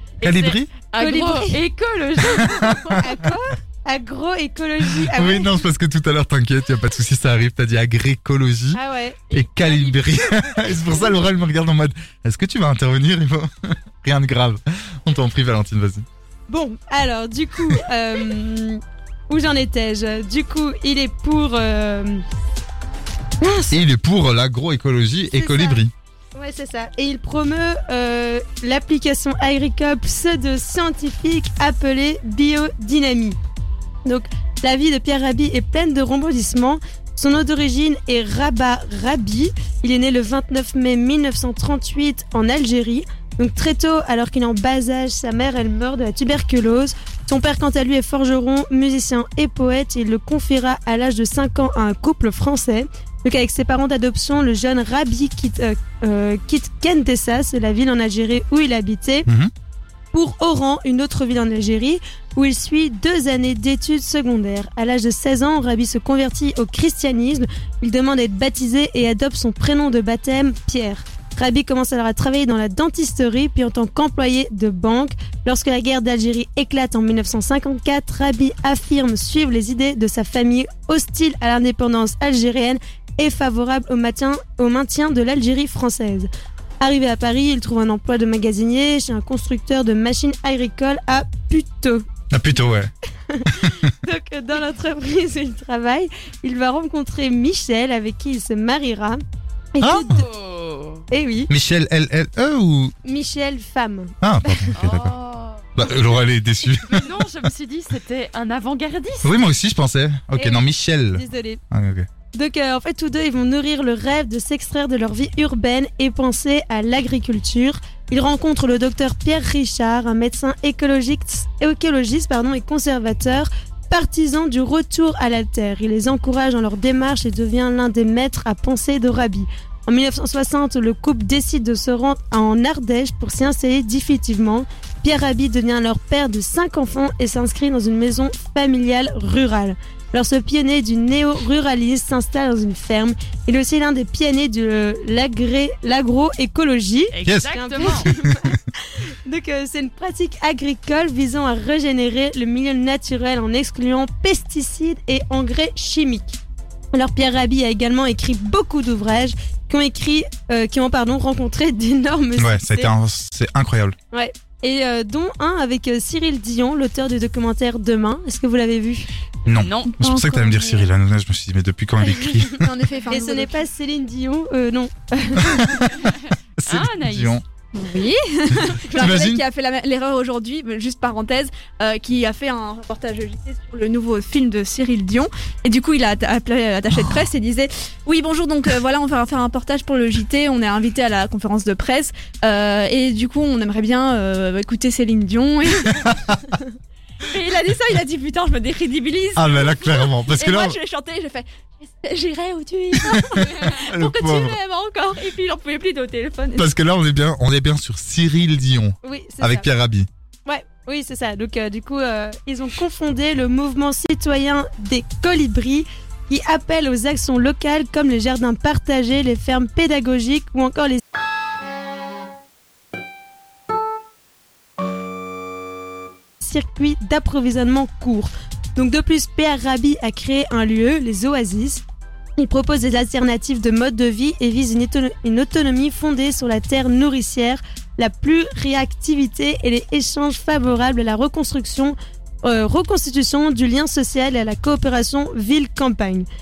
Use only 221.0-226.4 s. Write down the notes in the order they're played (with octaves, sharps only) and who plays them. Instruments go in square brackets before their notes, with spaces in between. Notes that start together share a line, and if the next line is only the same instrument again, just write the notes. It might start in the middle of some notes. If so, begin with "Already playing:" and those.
[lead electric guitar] F#2 A5 [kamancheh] D#6 E6 [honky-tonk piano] G#6
[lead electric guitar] G3 [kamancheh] C#4
[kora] G5
A4
[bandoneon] F#2 D6 [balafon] F#3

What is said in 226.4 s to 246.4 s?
circuits d'approvisionnement courts. Donc, de plus, Pierre Rabhi a créé un lieu, les oasis. Il propose des alternatives de mode de vie et vise une, auto- une autonomie fondée sur la terre nourricière, la plus réactivité et les échanges favorables à la reconstruction euh, reconstitution du lien social et à la coopération ville-campagne.